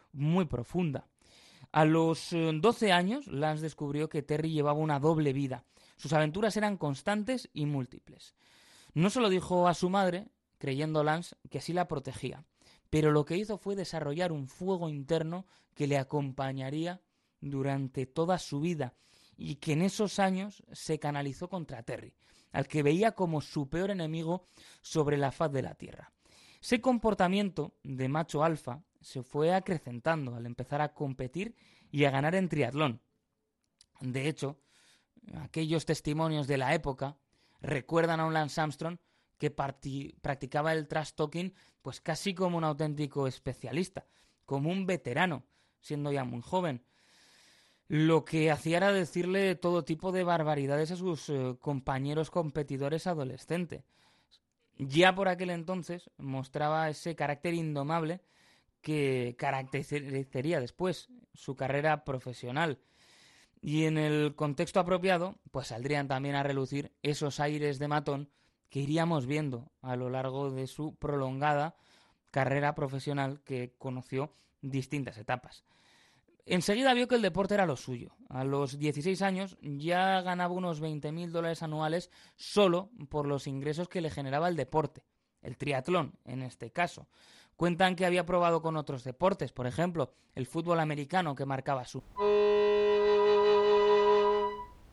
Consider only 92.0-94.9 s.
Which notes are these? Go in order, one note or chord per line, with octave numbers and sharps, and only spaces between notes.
G#3 B5